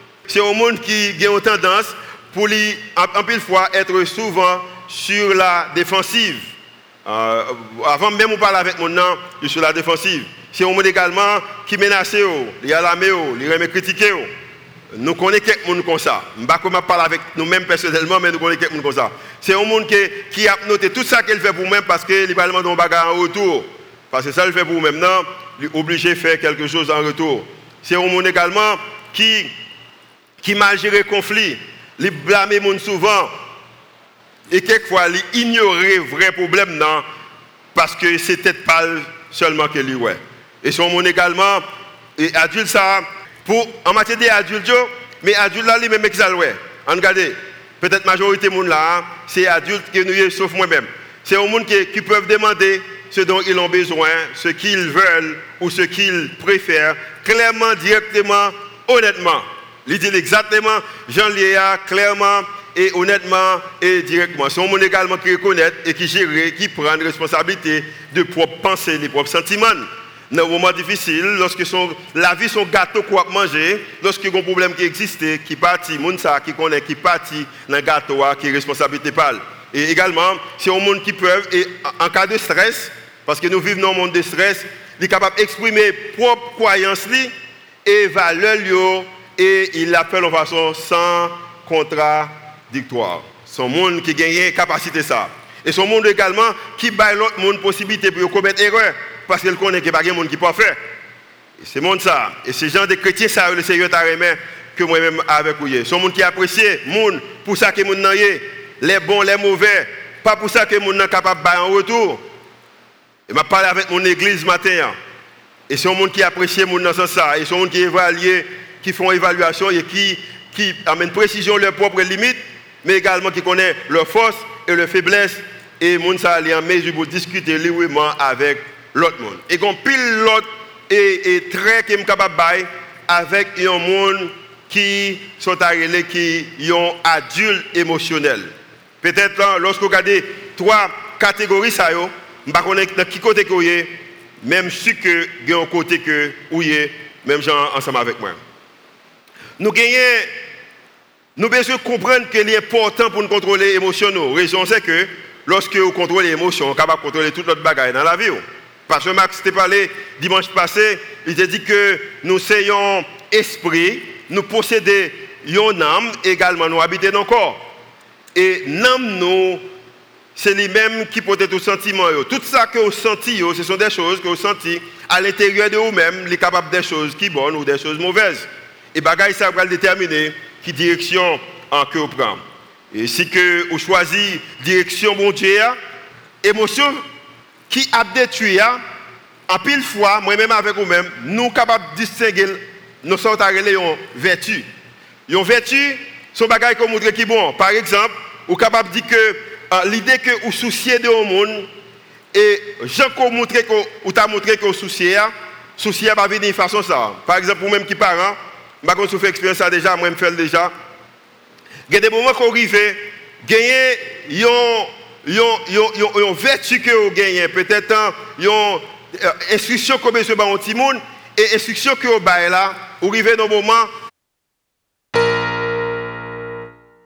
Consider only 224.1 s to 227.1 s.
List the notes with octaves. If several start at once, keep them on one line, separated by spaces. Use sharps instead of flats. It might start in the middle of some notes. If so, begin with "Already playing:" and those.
A#1 A#4